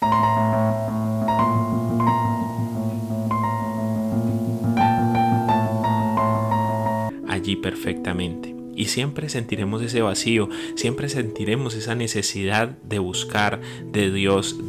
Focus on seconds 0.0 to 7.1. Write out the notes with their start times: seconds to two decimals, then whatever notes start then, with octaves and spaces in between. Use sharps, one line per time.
0.02 A2 A#5
0.12 C6
0.19 A2 A#5
0.37 A2
0.53 A2
0.70 A2
0.88 A2
1.04 A2
1.21 A2
1.28 A#5
1.39 A#2 C6
1.55 A#2
1.72 A#2
1.90 A#2
2.00 C6
2.07 A#2 A#5
2.25 A#2
2.42 A#2
2.58 A#2
2.75 A2
2.93 A2
3.10 A2
3.26 A2 C6
3.43 A2 A#5
3.62 A2
3.78 A2
3.96 A2
4.12 A#2
4.29 A#2
4.47 A#2
4.64 A#2
4.77 G5
4.80 A#2 A5
4.98 A#2
5.15 A#2 G5
5.32 A#2
5.49 A2 A5
5.66 A2
5.83 A2 A#5
6.00 A2
6.17 A2 C6
6.35 A2
6.51 A2 A#5
6.68 A2
6.86 A2 A#5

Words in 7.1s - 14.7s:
allí perfectamente y siempre sentiremos ese vacío, siempre sentiremos esa necesidad de buscar de Dios,